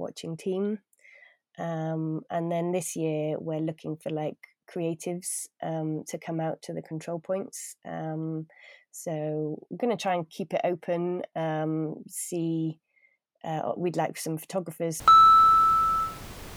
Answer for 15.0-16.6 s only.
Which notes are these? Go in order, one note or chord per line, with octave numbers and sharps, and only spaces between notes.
E6